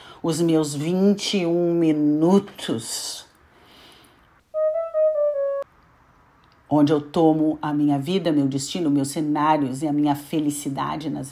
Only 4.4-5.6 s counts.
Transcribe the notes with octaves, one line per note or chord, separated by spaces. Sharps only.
D#5
E5
D#5
D5
C#5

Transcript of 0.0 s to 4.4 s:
os meus 21 minutos